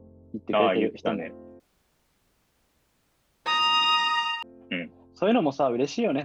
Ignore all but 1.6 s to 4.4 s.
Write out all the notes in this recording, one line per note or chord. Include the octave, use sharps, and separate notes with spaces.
A#5 D#6